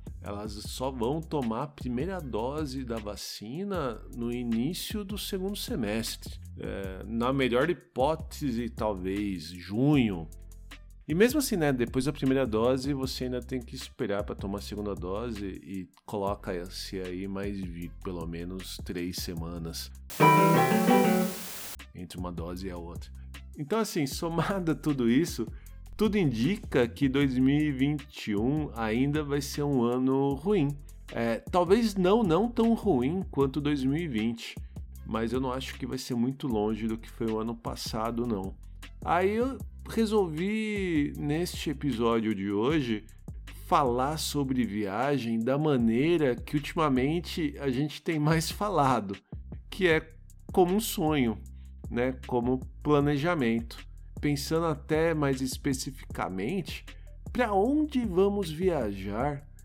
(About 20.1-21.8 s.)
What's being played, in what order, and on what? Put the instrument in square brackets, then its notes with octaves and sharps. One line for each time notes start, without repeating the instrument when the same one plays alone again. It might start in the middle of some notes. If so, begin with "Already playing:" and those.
[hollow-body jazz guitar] D#3 F#3 [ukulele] A4 D#5 G5 B5
[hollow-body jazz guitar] E3 G3
[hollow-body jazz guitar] C3 [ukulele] F#4 A4 E5 G5
[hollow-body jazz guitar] F#3 A3
[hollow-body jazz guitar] G3 B3 [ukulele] F#4 A4 E5 G5
[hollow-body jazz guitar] F#3 A3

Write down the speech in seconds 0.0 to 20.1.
elas só vão tomar a primeira dose da vacina no início do segundo semestre. É, na melhor hipótese, talvez junho. E mesmo assim, né, depois da primeira dose, você ainda tem que esperar para tomar a segunda dose e coloca-se aí mais de pelo menos três semanas